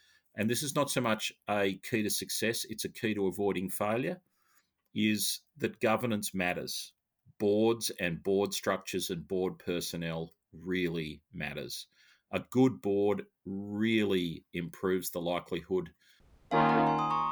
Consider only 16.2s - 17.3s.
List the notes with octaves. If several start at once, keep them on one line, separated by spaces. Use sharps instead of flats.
D#3 A#3 C#4 F4 F5 G#5
F#5 A#5
G#5 C6
C6 D#6
A#5 C#6